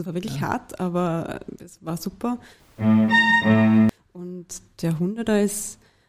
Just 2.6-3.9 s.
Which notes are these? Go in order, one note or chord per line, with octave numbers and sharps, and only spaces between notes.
A2
A#5
A2